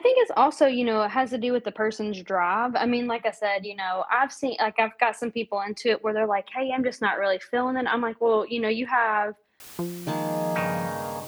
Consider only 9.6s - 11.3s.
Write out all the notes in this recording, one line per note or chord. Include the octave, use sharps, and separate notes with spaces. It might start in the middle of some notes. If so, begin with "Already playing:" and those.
F3
D#3 G#3 A#3 G#4 A5
G2 C#3 D#4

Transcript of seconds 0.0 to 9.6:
think it's also, you know, it has to do with the person's drive. I mean, like I said, you know, I've seen like I've got some people into it where they're like, "Hey, I'm just not really feeling it." I'm like, "Well, you know, you have